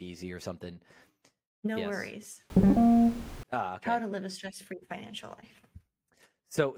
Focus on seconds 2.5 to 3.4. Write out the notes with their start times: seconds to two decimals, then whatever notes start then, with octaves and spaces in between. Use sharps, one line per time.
2.56 F#3
2.63 G3
2.70 C#4
2.77 A#3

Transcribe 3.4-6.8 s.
Uh, okay. How to live a stress-free financial life. So,